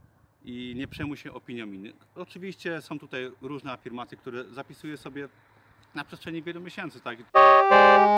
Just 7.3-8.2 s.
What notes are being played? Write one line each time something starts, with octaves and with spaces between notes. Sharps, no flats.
G4 C#5 D#5
G#3 C5 D5